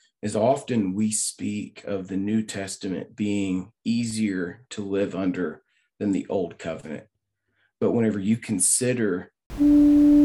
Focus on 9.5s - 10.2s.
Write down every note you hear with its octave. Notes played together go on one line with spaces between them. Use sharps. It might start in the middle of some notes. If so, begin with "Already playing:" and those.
D4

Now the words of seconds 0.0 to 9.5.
is often we speak of the New Testament being easier to live under than the Old Covenant. But whenever you consider